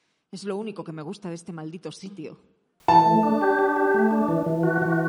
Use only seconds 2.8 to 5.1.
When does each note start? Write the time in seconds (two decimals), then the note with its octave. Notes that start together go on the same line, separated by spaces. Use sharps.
2.88 E3 A5
3.06 A3
3.23 D4
3.41 G4
3.59 D4
3.76 G4
3.94 A3
4.11 D4
4.28 E3
4.46 E3
4.63 F#4
4.82 E3